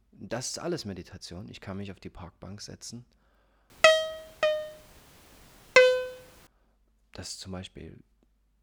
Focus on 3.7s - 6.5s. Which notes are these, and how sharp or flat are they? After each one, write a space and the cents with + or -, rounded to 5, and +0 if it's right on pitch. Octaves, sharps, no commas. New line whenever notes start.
D#5 +35
D#5 -25
B4 +45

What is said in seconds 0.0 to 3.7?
Das ist alles Meditation. Ich kann mich auf die Parkbank setzen.